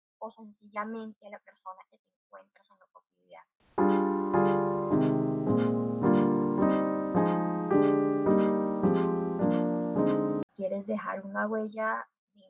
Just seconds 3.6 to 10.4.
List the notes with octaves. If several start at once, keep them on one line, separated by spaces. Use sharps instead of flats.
G3 D4 F4 G#4
D3 G3 D4 F4 G#4
C3 D#3 G#3
A#2 G#3 C4
D3 G3 A#3 F4
G3 C4 D#4
F3 G#3 D#4 G#4
D3 G#3 D4 G4
G3 A#3 D#4 G4
F3 G#3 C4 G4
F3 A#3 D4
D3 G#3 C4 D#4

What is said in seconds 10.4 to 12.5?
¿Quieres dejar una huella